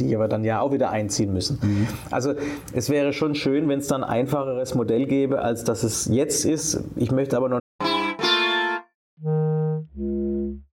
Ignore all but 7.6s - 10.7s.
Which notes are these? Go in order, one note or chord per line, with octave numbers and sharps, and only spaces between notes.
G2 E4
A3 A#3 F4
D#3
C#2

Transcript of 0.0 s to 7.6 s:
die wir dann ja auch wieder einziehen müssen. Mhm. Also es wäre schon schön, wenn es dann ein einfacheres Modell gäbe, als dass es jetzt ist. Ich möchte aber noch